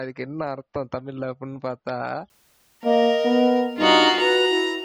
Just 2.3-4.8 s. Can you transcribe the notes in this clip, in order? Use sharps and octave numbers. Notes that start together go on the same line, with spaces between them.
A#3 A#4 D#5
B3
G2 D#4 F4 F#4
F#4 B4 A#5
E4